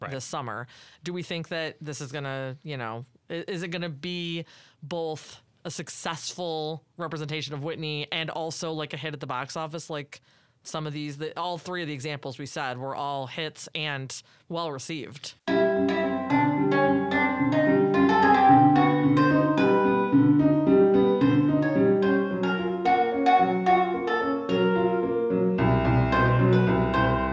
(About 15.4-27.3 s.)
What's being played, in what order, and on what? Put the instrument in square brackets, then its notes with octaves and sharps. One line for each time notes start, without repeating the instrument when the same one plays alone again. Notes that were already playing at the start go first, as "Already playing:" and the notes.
[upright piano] G3 [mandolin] E4
[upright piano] F#2
[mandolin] E4
[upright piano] C4
[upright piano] D3 [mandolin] D4
[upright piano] G3
[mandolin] C#4
[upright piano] F#2
[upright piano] C4 [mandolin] D4
[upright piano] D3
[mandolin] D#4
[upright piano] G3
[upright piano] F#2 [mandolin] F4
[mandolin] A4
[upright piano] C4 [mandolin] G#4
[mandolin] G4
[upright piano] D3
[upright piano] B3 [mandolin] F#4
[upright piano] D3
[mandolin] C5
[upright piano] D#4
[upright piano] G3 [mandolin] B4
[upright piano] B3
D3
D#4
G3
B3
[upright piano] D3 [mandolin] C5
[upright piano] D#4
[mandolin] C#5
[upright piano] G3
[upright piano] C#4 [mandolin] C5
[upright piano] F#3
[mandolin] A#4
[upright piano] F4
[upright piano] A#3 [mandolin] F#4
[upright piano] C#4
[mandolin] F#4
[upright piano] F#3
[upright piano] F4 [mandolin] F#4
[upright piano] A#3
[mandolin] A4
[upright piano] C#4
[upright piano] F#3 [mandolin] A#4
[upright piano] F4
A#3
F#3
C2
C2
[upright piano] B2 [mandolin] C5
[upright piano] F#3
[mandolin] B4
[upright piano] C2
[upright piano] C2 [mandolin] C5